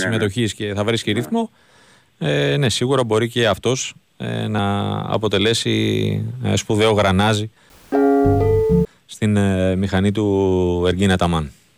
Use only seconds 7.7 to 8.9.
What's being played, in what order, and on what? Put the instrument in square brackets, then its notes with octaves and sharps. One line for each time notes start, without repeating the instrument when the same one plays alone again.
[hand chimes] C#4 G#4 F5
[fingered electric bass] D1 D2 G2
[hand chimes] A4
[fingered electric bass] D2 F3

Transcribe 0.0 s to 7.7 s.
συμμετοχής και θα βρίσκει ρυθμό, ε, ναι, σίγουρα μπορεί και αυτός ε, να αποτελέσει ε, σπουδαίο γρανάζι